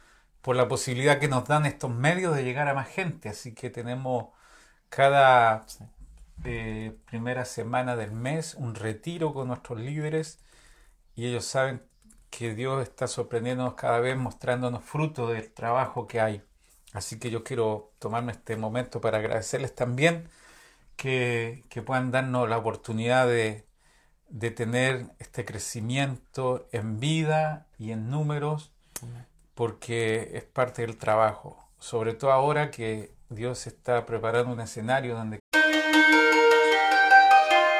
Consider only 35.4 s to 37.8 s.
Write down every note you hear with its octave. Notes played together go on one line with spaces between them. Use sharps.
D#4
D#4
D#4
A#4
A#4
D#4
G4
G5
G5
D#5
F4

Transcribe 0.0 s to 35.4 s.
por la posibilidad que nos dan estos medios de llegar a más gente. Así que tenemos cada eh, primera semana del mes un retiro con nuestros líderes y ellos saben que Dios está sorprendiéndonos cada vez, mostrándonos fruto del trabajo que hay. Así que yo quiero tomarme este momento para agradecerles también que, puedan darnos la oportunidad de, de tener este crecimiento en vida y en números porque es parte del trabajo, sobre todo ahora que Dios está preparando un escenario donde